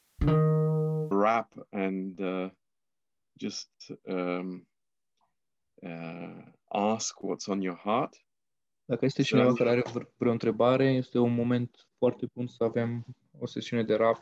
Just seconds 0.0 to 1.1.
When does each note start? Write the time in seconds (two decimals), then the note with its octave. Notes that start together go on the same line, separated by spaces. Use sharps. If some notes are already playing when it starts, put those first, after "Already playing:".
0.21 D3
0.27 D#3